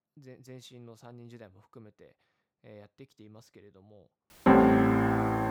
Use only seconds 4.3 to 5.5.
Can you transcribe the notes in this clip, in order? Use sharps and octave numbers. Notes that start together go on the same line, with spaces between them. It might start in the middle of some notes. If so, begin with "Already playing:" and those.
A1 A2 G3 C4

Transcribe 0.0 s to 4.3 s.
前身の3人時代も含めて、えーやってきていますけれども